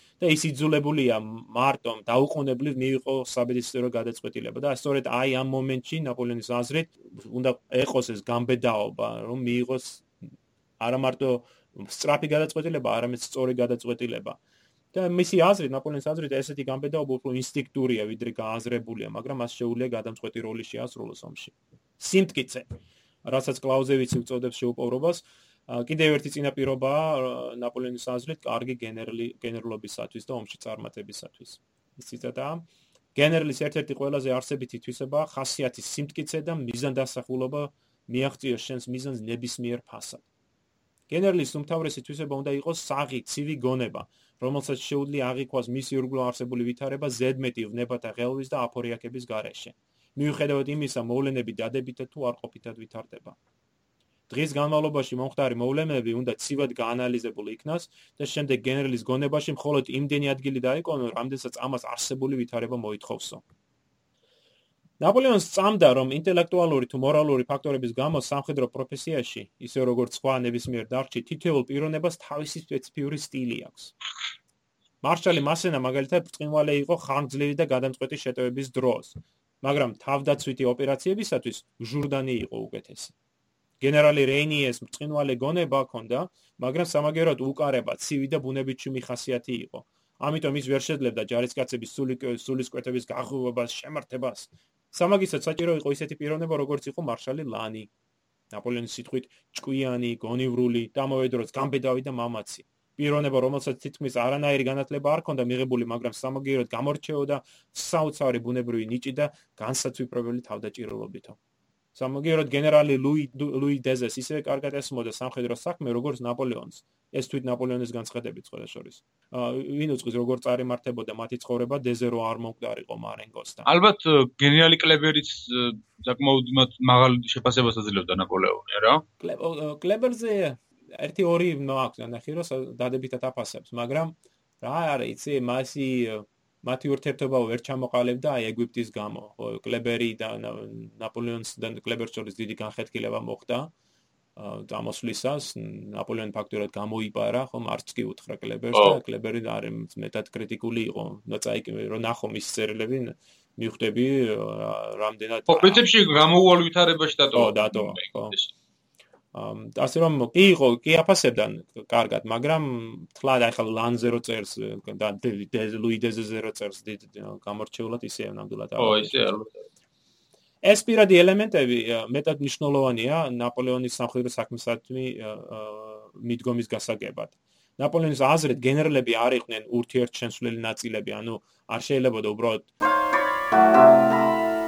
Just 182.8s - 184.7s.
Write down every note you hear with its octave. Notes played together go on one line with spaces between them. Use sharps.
D#4 C5 C#5 F5
C#5 D5 B5
A2 F#3 F#4
C3 E5 F5 D6
A4 A#5 B5